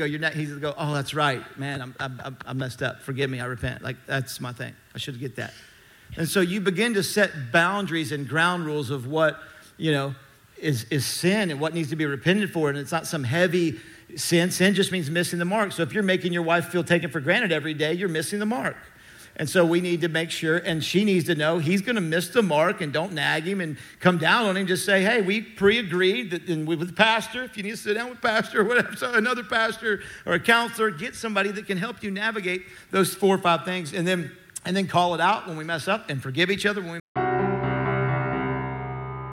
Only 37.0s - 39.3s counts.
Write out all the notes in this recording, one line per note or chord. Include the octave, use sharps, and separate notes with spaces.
C2 F#4
G3
C2
C2
C2
C2